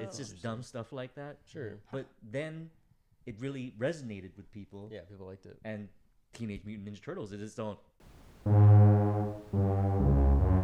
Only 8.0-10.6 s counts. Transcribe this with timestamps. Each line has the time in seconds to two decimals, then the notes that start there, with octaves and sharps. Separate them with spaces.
8.46 G#2
9.53 G2
10.00 C#2
10.39 F#2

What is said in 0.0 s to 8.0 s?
It's Oh. just dumb stuff like that. Sure. But then it really resonated with people Yeah, people liked it. and Teenage Mutant Ninja Turtles is its own